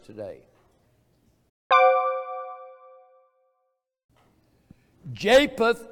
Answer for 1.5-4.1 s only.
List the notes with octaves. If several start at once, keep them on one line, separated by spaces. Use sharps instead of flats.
C5 F#5 D6